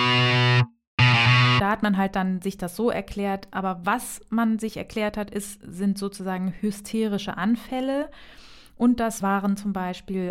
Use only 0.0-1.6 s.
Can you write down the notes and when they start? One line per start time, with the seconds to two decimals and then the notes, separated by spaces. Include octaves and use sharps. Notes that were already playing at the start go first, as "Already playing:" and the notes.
Already playing: B2
0.99 B2
1.14 A#2
1.27 B2